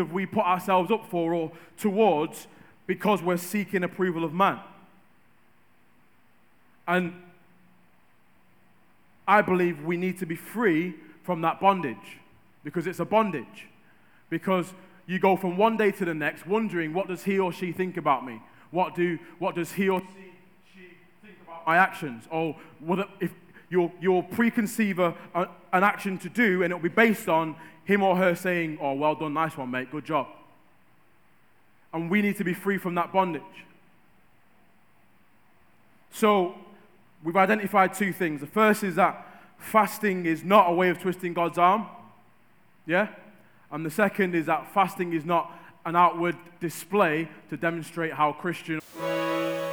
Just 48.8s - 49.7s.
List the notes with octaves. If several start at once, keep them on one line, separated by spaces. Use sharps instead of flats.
E3 E4 G#4 B4 C#5 D#5